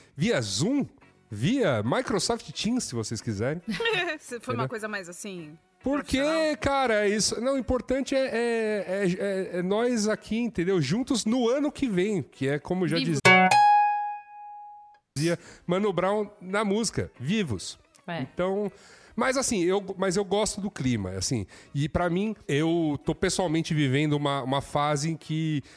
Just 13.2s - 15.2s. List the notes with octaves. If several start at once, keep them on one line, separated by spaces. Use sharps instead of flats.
F#3
G#5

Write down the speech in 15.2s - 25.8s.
dizia Mano Brown na música, vivos. É. Então. Mas assim, eu, mas eu gosto do clima, assim. E pra mim, eu tô pessoalmente vivendo uma, uma fase em que